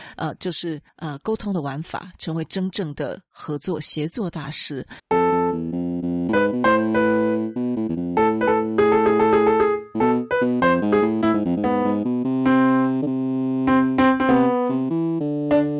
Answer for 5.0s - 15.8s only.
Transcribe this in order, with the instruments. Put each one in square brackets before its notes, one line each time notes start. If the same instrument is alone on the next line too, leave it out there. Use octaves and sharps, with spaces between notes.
[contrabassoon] F2 [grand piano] A4
[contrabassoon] F2
E2
F2
F2
A2
[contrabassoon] G#2 [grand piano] B4
[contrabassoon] B2
[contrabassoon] A2 [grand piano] C5
[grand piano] B4
[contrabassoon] B2
A2
E2
F2
[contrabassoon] A2 [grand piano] A4
[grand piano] B4
[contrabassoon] A2 [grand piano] A4
[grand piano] G#4
A4
G#4
A4
G#4
A4
G#4
[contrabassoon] A2
[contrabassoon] B2 [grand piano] A4
[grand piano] B4
[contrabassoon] B2
[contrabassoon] F2 [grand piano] C5
[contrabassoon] G#2
[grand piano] G#4
[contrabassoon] A2
[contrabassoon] A2 [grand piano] E4
[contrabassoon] G#2
F2
G#2
[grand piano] B3
[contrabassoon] G#2
B2
C3
[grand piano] C4
[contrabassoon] D3
C3
[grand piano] C4
C4
C4
[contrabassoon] C3 [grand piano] B3
[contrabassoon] C3
E3
D3
[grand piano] D4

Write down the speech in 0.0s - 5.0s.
呃，就是呃。沟通的玩法，成为真正的合作协作大师。